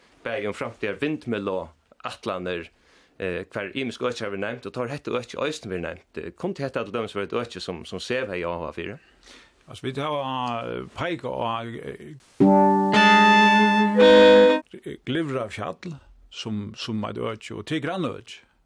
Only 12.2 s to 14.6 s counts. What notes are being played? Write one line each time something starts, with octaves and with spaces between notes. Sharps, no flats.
G3 D4 G4
G#3 A5
C4 D#4 B4